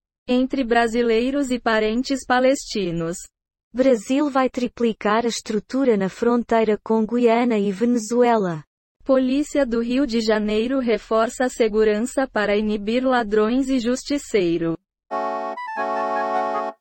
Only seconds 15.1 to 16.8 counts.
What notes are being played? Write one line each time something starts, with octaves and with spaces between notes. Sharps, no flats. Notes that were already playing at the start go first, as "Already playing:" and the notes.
Already playing: A3 C#4 F#4
B5
A5
A3 C#4 F#4 G#5
A5
G#5
F#5
G#4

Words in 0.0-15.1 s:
entre brasileiros e parentes palestinos. Brasil vai triplicar a estrutura na fronteira com Guiana e Venezuela. Polícia do Rio de Janeiro reforça a segurança para inibir ladrões e justiceiro.